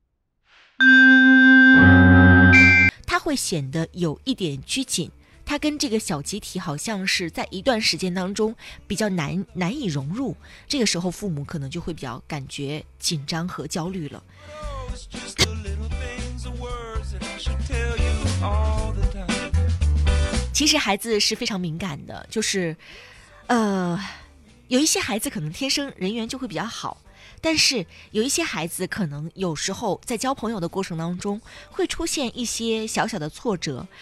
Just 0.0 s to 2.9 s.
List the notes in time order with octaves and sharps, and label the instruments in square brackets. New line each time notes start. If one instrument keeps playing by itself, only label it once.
[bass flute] C4 [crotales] G6
[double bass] F#2
[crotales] C7 D7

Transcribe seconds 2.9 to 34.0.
他会显得有一点拘谨，他跟这个小集体好像是在一段时间当中比较难难以融入，这个时候父母可能就会比较感觉紧张和焦虑了。其实孩子是非常敏感的，就是，呃，有一些孩子可能天生人缘就会比较好。但是有一些孩子可能有时候在交朋友的过程当中会出现一些小小的挫折，